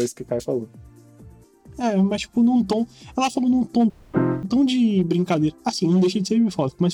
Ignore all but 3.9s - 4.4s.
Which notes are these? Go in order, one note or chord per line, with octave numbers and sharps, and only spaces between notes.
C3 F3 C4 D#4